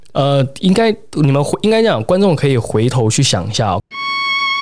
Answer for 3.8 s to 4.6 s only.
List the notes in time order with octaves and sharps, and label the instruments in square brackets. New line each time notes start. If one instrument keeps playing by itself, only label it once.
[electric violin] C#6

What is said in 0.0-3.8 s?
呃，应该你们应该这样，观众可以回头去想一下哦。